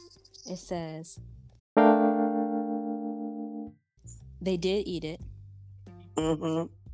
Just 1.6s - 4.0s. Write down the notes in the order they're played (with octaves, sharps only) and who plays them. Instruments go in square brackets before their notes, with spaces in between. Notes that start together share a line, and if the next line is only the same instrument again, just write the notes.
[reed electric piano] A3 D4 A#4 F5 G5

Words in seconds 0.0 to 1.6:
it says